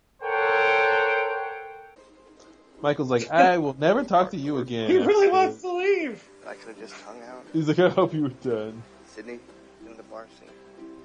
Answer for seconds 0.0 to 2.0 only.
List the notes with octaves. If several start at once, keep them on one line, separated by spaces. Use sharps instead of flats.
A4 A#4 C5 C#5 F#5 G5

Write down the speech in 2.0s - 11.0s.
Michael's like I will never talk to you again He really wants to leave. I could have just hung out. he's like I hope you were done Sydney, doing the bar scene.